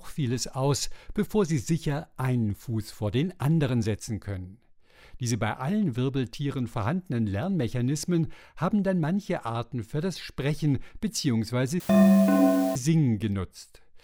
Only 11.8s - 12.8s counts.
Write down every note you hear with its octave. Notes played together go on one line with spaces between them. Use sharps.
G3 E5
C#4